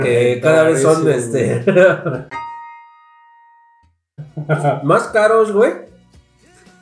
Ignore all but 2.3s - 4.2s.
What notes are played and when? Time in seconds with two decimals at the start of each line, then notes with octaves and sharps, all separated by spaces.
2.31 A#5 D#6 A#6 C7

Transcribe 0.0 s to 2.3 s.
Que cada vez son este,